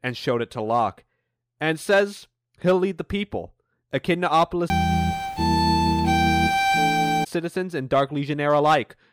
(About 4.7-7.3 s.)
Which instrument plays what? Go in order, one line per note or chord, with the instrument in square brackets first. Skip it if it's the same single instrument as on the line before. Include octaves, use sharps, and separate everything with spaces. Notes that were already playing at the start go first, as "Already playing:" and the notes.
Already playing: [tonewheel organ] E2 E3 G3 [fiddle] G5
[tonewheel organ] E2 E3 G3 A#3 E4 [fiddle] A5
[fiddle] G5
[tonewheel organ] E3 A3 D4 A4